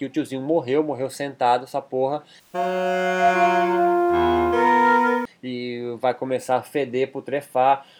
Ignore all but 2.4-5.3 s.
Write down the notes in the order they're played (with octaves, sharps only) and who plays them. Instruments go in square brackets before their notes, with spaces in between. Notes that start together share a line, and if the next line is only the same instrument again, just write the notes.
[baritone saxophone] F#3 [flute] F5
[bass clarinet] F4
[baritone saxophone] E2
[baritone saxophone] B3 [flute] A#4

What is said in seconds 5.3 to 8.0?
e vai começar a feder, putrefar.